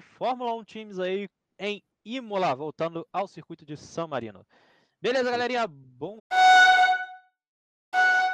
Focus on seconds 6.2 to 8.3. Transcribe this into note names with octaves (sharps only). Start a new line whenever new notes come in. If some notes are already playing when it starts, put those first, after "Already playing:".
F#5
F#5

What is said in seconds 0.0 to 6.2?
Fórmula 1 Teams aí em Imola, voltando ao circuito de San Marino. Beleza, galerinha? Bom